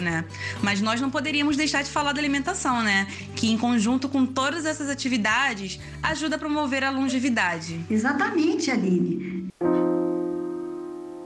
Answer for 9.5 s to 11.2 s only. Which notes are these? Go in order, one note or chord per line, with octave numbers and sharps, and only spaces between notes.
F3 C4 D#4